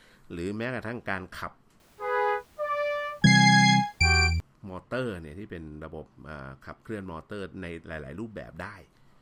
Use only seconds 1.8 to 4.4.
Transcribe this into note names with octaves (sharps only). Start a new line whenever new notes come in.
G#4 B4
D5
C3 E3 G3 G#5 G#6 C7
E2 F#4 G4 G5 D7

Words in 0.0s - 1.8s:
หรือแม้กระทั่งการขับ